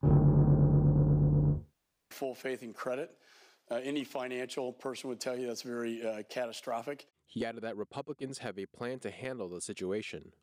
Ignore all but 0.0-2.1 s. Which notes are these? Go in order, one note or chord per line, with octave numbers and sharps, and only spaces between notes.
F#1 D2 C#3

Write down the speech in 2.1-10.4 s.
full faith and credit, uh, any financial person would tell you that's very uh, catastrophic. He added that Republicans have a plan to handle the situation.